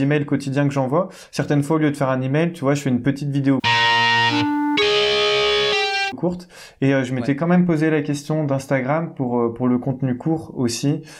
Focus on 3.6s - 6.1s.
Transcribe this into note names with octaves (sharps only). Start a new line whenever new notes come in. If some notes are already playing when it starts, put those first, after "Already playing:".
A#2 A#5
D4
G#4 C#5 D#5
G4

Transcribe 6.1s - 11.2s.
courte et je m'étais quand même posé la question d'Instagram pour pour le contenu court aussi,